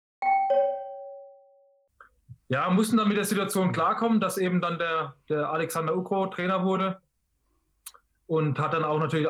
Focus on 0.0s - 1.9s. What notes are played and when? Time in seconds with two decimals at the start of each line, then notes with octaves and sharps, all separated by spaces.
0.22 G5
0.50 C#5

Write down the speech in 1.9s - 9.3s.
ja, mussten dann mit der Situation klarkommen, dass eben dann der, der Alexander Ukro Trainer wurde und hat dann auch natürlich